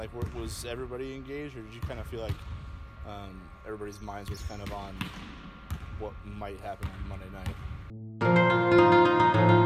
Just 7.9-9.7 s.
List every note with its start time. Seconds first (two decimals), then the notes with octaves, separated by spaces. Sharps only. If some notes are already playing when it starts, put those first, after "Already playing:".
Already playing: A2
8.21 A#2 F3 A#4
8.36 C5
8.50 F4
8.72 F4
8.78 D#4
8.92 F4
9.05 D#4
9.20 D#4
9.34 A2 F3 D#4
9.49 F4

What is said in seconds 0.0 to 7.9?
Like, were, was everybody engaged, or did you kind of feel like um, everybody's minds was kind of on what might happen on Monday night?